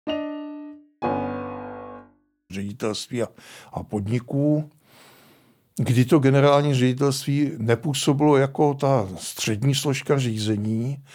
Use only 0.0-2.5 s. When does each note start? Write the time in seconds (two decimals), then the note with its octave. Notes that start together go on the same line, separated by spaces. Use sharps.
0.07 D4 D#5 F7
1.02 G1 B3 C#4 G#5